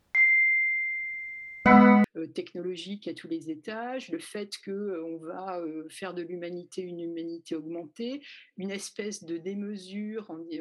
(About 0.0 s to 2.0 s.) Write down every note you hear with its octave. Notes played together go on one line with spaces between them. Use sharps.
C7
G#3 B3 F#5 B5 E6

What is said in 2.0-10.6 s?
technologique à tous les étages, le fait qu'on va faire de l'humanité une humanité augmentée, une espèce de démesure